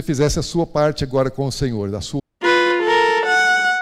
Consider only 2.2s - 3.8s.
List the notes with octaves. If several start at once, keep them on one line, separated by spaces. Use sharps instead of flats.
F4 B4
A4 A#4
F#5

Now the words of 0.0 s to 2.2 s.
fizesse a sua parte agora com o Senhor, a sua